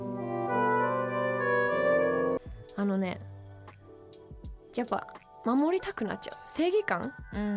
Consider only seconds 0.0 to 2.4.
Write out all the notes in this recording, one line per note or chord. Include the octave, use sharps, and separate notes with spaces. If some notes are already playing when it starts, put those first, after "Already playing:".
Already playing: B2 G3
F4 G4
B2 G3 A4 B4
C5 D5
C5 D5
B4 C#5
F2 C3 D#3 C5 D5
B4 C#5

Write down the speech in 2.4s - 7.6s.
あのねやっぱ守りたくなっちゃう。正義感うん。